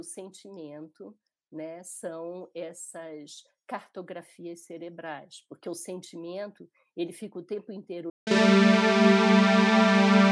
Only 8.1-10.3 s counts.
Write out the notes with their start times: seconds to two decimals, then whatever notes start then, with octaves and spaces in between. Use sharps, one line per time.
8.27 G3 A3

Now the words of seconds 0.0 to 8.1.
sentimento né, são essas cartografias cerebrais, porque o sentimento ele fica o tempo inteiro